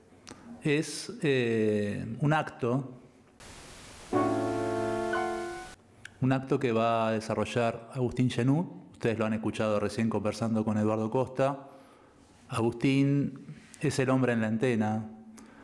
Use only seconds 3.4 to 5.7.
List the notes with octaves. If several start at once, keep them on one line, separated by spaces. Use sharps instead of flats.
A2 A3 C#4 D4 F4 F#4
F#5 C6 F#6